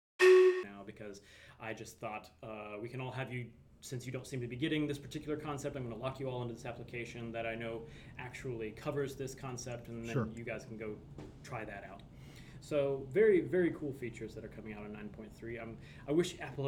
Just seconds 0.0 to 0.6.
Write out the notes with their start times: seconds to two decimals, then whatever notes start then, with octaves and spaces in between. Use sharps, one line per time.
0.20 F#4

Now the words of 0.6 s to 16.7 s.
now because I just thought uh, we can all have you since you don't seem to be getting this particular concept, I'm going to lock you all into this application that I know actually covers this concept, and then Sure. you guys can go try that out. So very, very cool features that are coming out on 9.3. Um, I wish Apple